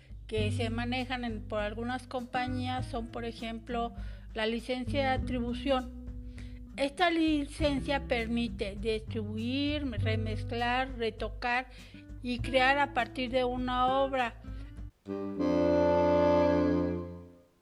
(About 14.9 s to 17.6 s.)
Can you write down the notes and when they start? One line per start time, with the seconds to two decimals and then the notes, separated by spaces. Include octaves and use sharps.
15.08 G2
15.38 F2 D4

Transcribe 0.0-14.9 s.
que se manejan por algunas compañías son, por ejemplo, la licencia de atribución. Esta licencia permite distribuir, remezclar, retocar y crear a partir de una obra,